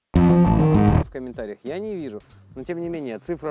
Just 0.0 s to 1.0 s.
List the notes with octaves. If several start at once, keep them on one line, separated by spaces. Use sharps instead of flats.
F2
F3
A1
D#3
G#2
D#1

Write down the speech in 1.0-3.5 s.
в комментариях, я не вижу. Но тем не менее, цифра